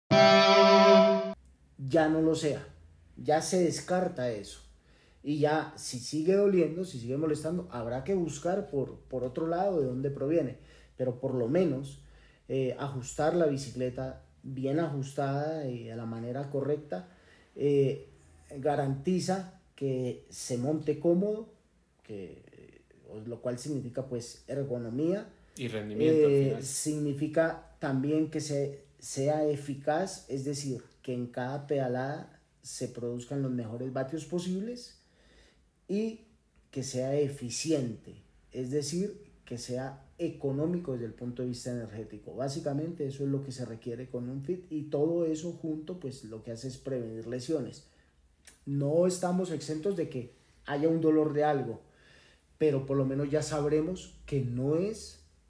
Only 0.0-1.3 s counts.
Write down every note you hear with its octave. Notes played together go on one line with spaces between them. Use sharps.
G3 E5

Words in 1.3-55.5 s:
ya no lo sea. Ya se descarta eso. Y ya, si sigue doliendo, si sigue molestando, habrá que buscar por, por otro lado de dónde proviene. Pero por lo menos eh, ajustar la bicicleta bien ajustada y de la manera correcta eh, garantiza que se monte cómodo, que, eh, lo cual significa pues ergonomía y rendimiento. Eh, significa también que se, sea eficaz, es decir, que en cada pedalada se produzcan los mejores vatios posibles y que sea eficiente, es decir, que sea económico desde el punto de vista energético. Básicamente eso es lo que se requiere con un fit y todo eso junto pues lo que hace es prevenir lesiones. No estamos exentos de que haya un dolor de algo, pero por lo menos ya sabremos que no es